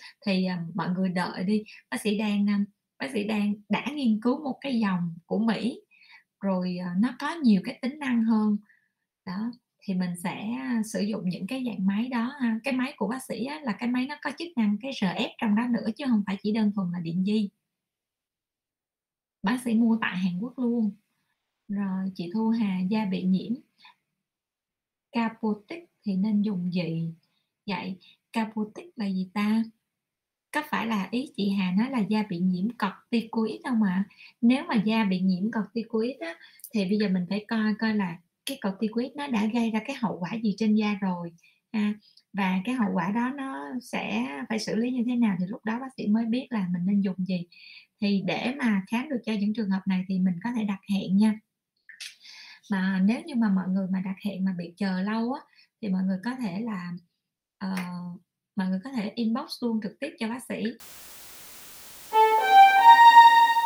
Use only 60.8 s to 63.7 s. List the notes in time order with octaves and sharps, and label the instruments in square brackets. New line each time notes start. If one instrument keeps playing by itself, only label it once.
[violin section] A4
G5
A#5 A#6